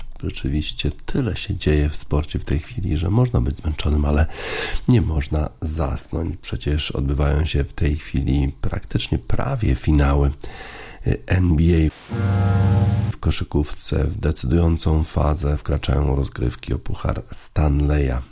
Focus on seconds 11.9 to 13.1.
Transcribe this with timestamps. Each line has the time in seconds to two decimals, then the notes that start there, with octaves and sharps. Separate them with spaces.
12.10 C#2 G2 A#2 F3